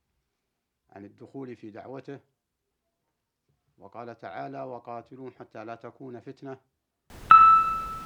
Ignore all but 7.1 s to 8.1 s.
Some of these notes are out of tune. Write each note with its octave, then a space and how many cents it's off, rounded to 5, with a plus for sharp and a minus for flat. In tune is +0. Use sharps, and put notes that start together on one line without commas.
E6 +0